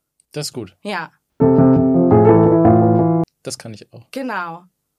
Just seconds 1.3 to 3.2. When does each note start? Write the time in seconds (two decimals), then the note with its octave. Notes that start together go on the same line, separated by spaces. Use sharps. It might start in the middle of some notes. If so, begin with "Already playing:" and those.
1.40 C3 A4
1.58 C3
1.76 C3
1.94 F3
2.11 A2 G#4
2.25 A4
2.29 E3
2.37 A4
2.46 E3
2.52 E4
2.65 A2 F4
2.82 E3
2.99 E3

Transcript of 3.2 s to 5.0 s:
Das kann ich auch. Genau.